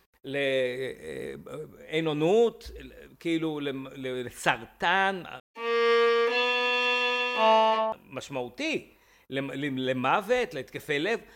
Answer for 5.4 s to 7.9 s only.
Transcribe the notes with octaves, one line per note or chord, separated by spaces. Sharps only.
A#3
B3
A3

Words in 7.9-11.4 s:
משמעותי, למוות, להתקפי לב,